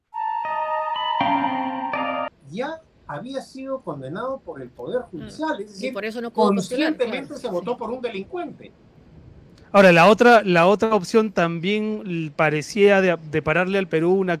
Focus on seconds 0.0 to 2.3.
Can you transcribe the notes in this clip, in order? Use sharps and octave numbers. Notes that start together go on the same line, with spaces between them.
A5 A#5
D#5
B5
C#4 F5 G5
C4
D5 D#5 F5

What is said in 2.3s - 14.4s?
ya había sido condenado por el Poder mm. Judicial. Es decir, por eso no conscientemente se votó por un delincuente. Ahora, la otra, la otra opción también parecía de, de, pararle al Perú una